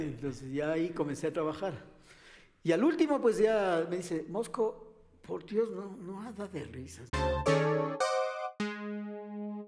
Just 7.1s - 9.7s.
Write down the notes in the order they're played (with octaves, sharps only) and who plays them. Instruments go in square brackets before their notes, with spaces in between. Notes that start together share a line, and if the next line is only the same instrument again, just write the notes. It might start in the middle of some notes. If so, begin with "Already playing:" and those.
[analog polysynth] D2 C#3 C5 A5
D#3 C#4 G#4 A4 C#5 D5
C5 D#5 F#5 D6
G#3